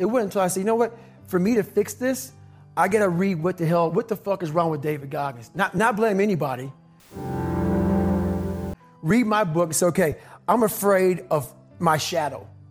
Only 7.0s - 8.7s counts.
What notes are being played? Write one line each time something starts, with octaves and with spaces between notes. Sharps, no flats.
C2 F2 D3 G3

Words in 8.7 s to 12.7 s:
Read my book say, okay, I'm afraid of my shadow.